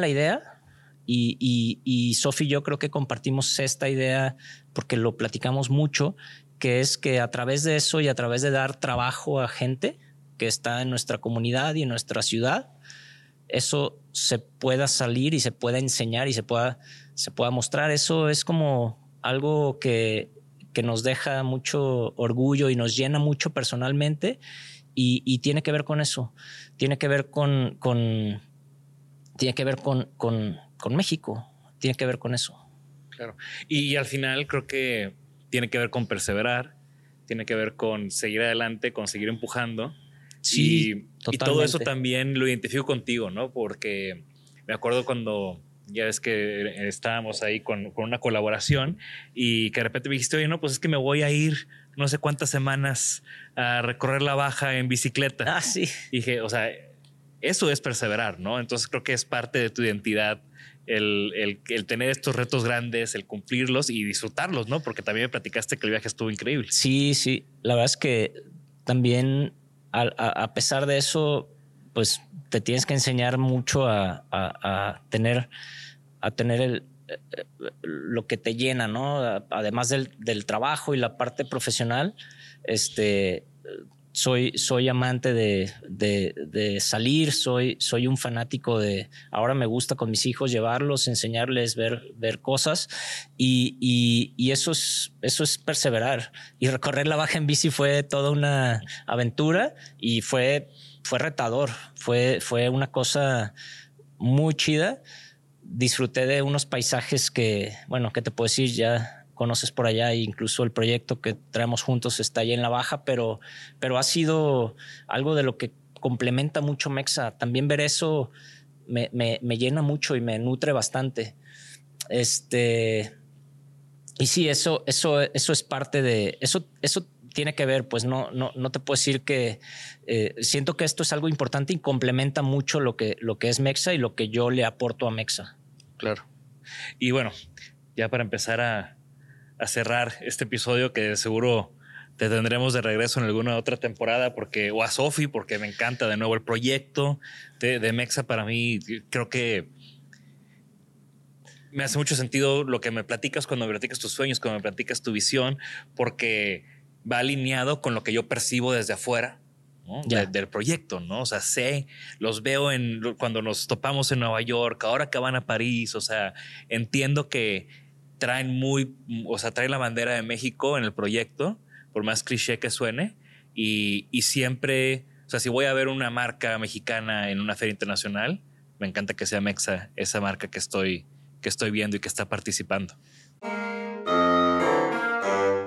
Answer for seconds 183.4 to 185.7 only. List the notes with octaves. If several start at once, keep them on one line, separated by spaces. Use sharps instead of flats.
G#3 A#3
F2 D#5
D3 E3 F#3 C4
A#3
G2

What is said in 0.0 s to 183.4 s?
la idea. Y, y, y Sofi yo creo que compartimos esta idea porque lo platicamos mucho, que es que a través de eso y a través de dar trabajo a gente que está en nuestra comunidad y en nuestra ciudad, eso se pueda salir y se pueda enseñar y se pueda, se pueda mostrar. Eso es como algo que, que nos deja mucho orgullo y nos llena mucho personalmente y, y tiene que ver con eso, tiene que ver con, con tiene que ver con, con, con, México, tiene que ver con eso. Claro. Y, y al final creo que tiene que ver con perseverar, tiene que ver con seguir adelante, con seguir empujando. Sí, y, y todo eso también lo identifico contigo, ¿no? Porque me acuerdo cuando ya es que estábamos ahí con, con, una colaboración y que de repente me dijiste, oye, no, pues es que me voy a ir no sé cuántas semanas a recorrer la baja en bicicleta. Ah, sí. Y dije, o sea, eso es perseverar, ¿no? Entonces creo que es parte de tu identidad el, el, tener estos retos grandes, el cumplirlos y disfrutarlos, ¿no? Porque también me platicaste que el viaje estuvo increíble. Sí, sí. La verdad es que también, a, a, pesar de eso, pues te tienes que enseñar mucho a, a tener, a tener el, lo que te llena, ¿no? Además del, del, trabajo y la parte profesional, este, soy, soy amante de, de, salir, soy, soy un fanático de, ahora me gusta con mis hijos llevarlos, enseñarles, ver, ver cosas y, y, y eso, es, eso es perseverar. Y recorrer la baja en bici fue toda una aventura y fue, fue retador, fue, fue una cosa muy chida. Disfruté de unos paisajes que, bueno, ¿qué te puedo decir? Ya conoces por allá, e incluso el proyecto que traemos juntos está ahí en la baja, pero, pero ha sido algo de lo que complementa mucho Mexa. También ver eso me, me, me llena mucho y me nutre bastante. Este, y sí, eso, eso, eso es parte de eso, eso tiene que ver, pues no, no, no te puedo decir que eh, siento que esto es algo importante y complementa mucho lo que, lo que es Mexa y lo que yo le aporto a Mexa. Claro. Y bueno, ya para empezar a, a cerrar este episodio que seguro te tendremos de regreso en alguna otra temporada porque o a Sofi porque me encanta de nuevo el proyecto de, de, Mexa para mí creo que me hace mucho sentido lo que me platicas cuando me platicas tus sueños cuando me platicas tu visión porque va alineado con lo que yo percibo desde afuera ¿no? de, del proyecto, ¿no? O sea, sé, los veo en cuando nos topamos en Nueva York, ahora que van a París, o sea, entiendo que traen muy, o sea, traen la bandera de México en el proyecto, por más cliché que suene, y, y, siempre, o sea, si voy a ver una marca mexicana en una feria internacional, me encanta que sea Mexa, esa marca que estoy, que estoy viendo y que está participando.